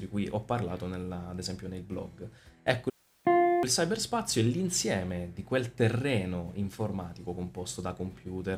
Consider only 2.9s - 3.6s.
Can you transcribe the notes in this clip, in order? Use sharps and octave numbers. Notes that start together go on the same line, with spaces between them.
F4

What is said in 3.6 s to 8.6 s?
il cyberspazio è l'insieme di quel terreno informatico composto da computer,